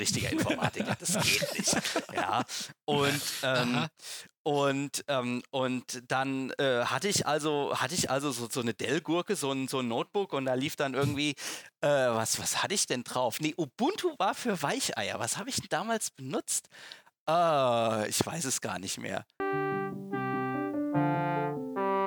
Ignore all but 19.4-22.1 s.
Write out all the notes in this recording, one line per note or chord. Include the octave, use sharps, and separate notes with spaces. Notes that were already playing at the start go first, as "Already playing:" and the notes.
Already playing: D4 G4
D3
G3
G3
C3 G4
C3
D4
D4
D3 F3
D3
A4
C4
G3 G4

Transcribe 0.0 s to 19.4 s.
richtiger Informatiker. Das geht nicht. Ja, und äh, ähm, und, ähm, und dann äh, hatte ich also, hatte ich also so, so eine Dell-Gurke, so ein, so ein Notebook und da lief dann irgendwie, äh, was, was hatte ich denn drauf? Nee, Ubuntu war für Weicheier. Was habe ich denn damals benutzt? Äh, ich weiß es gar nicht mehr.